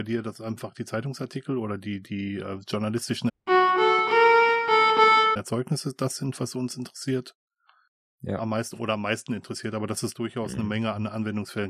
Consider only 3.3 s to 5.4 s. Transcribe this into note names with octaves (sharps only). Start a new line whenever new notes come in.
F#4
A4
A#4
A4
A4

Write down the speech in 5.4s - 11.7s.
Erzeugnisse das sind, was uns interessiert. Ja. Am meisten oder am meisten interessiert, aber dass es durchaus mhm. eine Menge an Anwendungsfällen